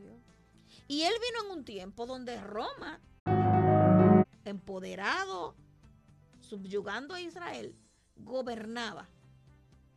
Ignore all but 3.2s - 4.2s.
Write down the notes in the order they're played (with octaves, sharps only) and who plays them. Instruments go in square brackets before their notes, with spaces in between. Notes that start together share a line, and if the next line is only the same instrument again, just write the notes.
[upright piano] G#1 F#4
G#1 F#4
F#4
G#1 D#4
F#3
G#2 F#4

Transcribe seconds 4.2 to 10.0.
empoderado, subyugando a Israel, gobernaba